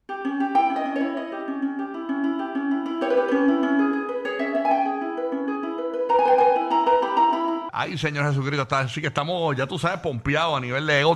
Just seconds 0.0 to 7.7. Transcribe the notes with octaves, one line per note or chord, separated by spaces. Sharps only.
G4
C#4
G4
E4 G5
C#4
D#5
C#4
E4 C#5
E4 D#5
G4
C#4
C#4
G4
E4
C#4
E4
G4
C#4
E4
E4
G4 C#5
B4
G4
C#4 B4
E4
C#4
G#4
G#4
B4
G#4 C#5
C#4 E5
C#4 E5
G#5
C#4 G5
G#4
E4
B4
C#4
G#4
E4
B4
B4
B4 A#5
G#5
B4 G5
B4 G#5
E4
E4 A#5
B4 A#5
G4 B5
E4 A#5
E4 B5
E4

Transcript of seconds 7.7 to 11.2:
Ay, Señor Jesucristo, está, así que estamos, ya tú sabes, pompeados a nivel de ego